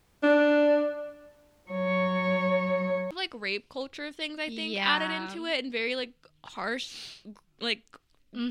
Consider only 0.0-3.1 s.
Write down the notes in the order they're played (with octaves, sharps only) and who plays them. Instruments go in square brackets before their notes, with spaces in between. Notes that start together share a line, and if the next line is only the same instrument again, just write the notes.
[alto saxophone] D4
[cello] F#3 C#5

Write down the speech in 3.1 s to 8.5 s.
of like rape culture things I think added into it and very like harsh, like Mhm.